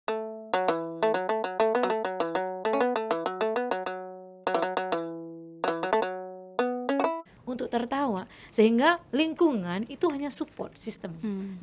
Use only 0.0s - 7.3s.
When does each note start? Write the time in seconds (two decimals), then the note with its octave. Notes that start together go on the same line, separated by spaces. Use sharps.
0.08 A3
0.54 F#3
0.68 E3
1.03 A3
1.14 F#3
1.29 A3
1.44 F#3
1.60 A3
1.75 B3
1.83 F#3
1.90 A3
2.05 F#3
2.20 E3
2.35 F#3
2.65 A3
2.73 C#4
2.80 B3
2.96 A3
3.11 E3
3.26 F#3
3.41 A3
3.56 B3
3.71 F#3
3.86 F#3
4.47 F#3
4.54 E3
4.62 F#3
4.77 F#3
4.92 E3
5.64 F#3
5.68 E3
5.83 F#3
5.93 A3
6.02 F#3
6.59 B3
6.89 C#4
7.00 F#4
7.04 E4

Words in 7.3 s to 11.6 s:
untuk tertawa sehingga lingkungan itu hanya support sistem hmm.